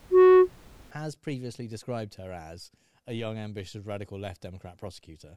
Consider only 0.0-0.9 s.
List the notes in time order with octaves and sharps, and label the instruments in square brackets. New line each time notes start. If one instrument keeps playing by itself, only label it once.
[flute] F#4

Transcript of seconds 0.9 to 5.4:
has previously described her as a young, ambitious, radical left Democrat prosecutor.